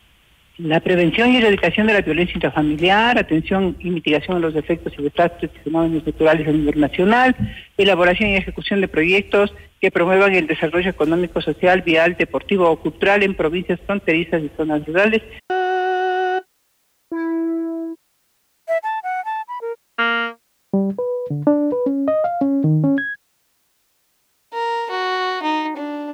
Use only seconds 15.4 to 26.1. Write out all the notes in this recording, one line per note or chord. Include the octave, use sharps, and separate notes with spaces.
F#4
E4
E5
A5
F#5
A5
B5
A#4
A#3
G3
B4
D3
D4
B4
C#4
D#5
F5
C#4
D#3
C#4
G#6
A#4
F#4
D#4
D4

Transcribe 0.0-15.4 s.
la prevención y erradicación de la violencia intrafamiliar, atención y mitigación de los efectos y desastres y fenómenos a nivel nacional, elaboración y ejecución de proyectos que promuevan el desarrollo económico, social, vial, deportivo o cultural en provincias fronterizas y zonas rurales,